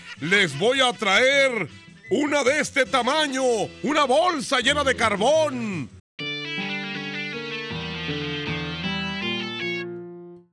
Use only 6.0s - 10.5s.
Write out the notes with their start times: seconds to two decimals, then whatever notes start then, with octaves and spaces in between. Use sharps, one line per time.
6.19 D3 D5
6.45 E4
6.58 G3 C#4
6.70 D4
6.84 A#3
6.95 D3 C#4
7.14 D4
7.33 A#3 C#4
7.51 A3
7.71 E2 G3
7.95 F3
8.08 D3 G3
8.22 F3
8.46 E2 F3
8.84 G3 E4
9.21 A#2 F4
9.41 A4
9.60 F3 C#5